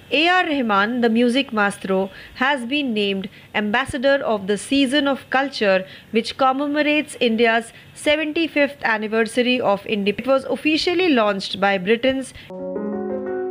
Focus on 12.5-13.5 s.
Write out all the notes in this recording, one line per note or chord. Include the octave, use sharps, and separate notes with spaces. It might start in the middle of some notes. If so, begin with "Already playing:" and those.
Already playing: F#3
C#4
G#3
F#4
C4
F#4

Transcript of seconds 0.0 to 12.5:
A.R. Rahman, the music maestro, has been named ambassador of the Season of Culture, which commemorates India's 75th anniversary of independence. It was officially launched by Britain's